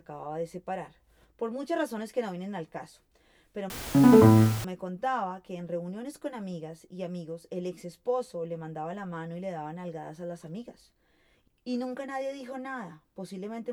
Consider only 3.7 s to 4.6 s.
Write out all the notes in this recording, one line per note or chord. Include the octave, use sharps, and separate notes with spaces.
C#3
B3
A3
A2